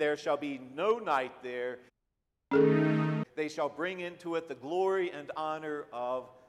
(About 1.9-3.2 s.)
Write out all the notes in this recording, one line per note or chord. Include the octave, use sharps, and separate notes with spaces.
D#3 A3 C#4 D#4 G#4 A4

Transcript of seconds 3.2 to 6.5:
They shall bring into it the glory and honor of